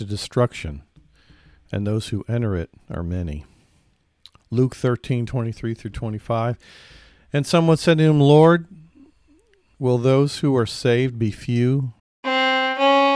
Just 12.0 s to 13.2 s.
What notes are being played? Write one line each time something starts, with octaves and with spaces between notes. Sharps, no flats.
C4
C#4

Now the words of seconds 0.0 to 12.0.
destruction and those who enter it are many. Luke 13:23 through 25 And someone said to him, Lord, Will those who are saved be few?